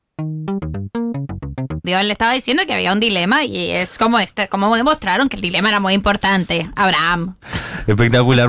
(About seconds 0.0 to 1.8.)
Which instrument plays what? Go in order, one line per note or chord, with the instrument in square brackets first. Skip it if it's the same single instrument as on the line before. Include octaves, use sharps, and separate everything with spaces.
[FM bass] D#3
G3
D#2
G2
A#3
C#3
F#1
C#2
C3
D#2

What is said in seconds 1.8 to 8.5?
Dios le estaba diciendo que había un dilema y es como este, como demostraron que el dilema era muy importante. Abraham. Espectacular.